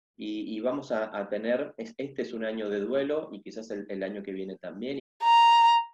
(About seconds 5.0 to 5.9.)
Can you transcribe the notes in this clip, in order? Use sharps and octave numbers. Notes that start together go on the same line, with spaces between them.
A#5